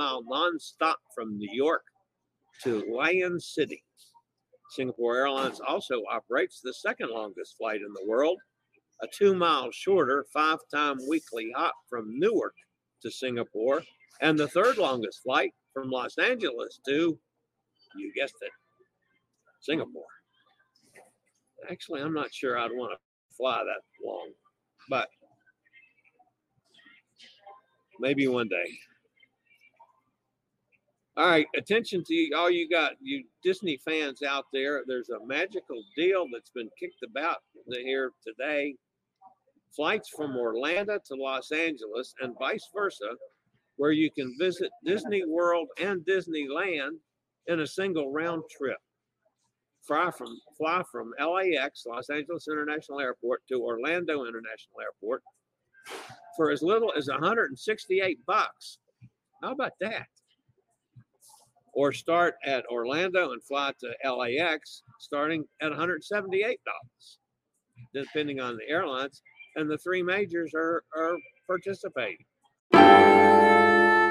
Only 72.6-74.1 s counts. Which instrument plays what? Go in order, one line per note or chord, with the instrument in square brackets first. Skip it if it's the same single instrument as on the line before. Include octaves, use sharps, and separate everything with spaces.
[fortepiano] G2 [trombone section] G#3 D4 F4 [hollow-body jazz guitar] E4 G4 G5 [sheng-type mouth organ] A4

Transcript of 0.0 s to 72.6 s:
mile nonstop from New York to Lion City. Singapore Airlines also operates the second longest flight in the world, a two mile shorter, five time weekly hop from Newark to Singapore, and the third longest flight from Los Angeles to, you guessed it, Singapore. Actually, I'm not sure I'd want to fly that long, but maybe one day. All right, attention to all you got, you Disney fans out there. There's a magical deal that's been kicked about here today. Flights from Orlando to Los Angeles and vice versa, where you can visit Disney World and Disneyland in a single round trip. Fly from fly from LAX, Los Angeles International Airport, to Orlando International Airport for as little as 168 bucks. How about that? or start at Orlando and fly to LAX starting at $178, depending on the airlines. And the three majors are, are participating